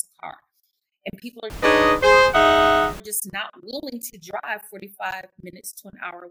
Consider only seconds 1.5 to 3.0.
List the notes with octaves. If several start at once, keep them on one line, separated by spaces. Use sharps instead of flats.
D4 D#4 G#4 B4 C#5 D#5
G#4 C5
D#4 G#4 D#5 E5 F#5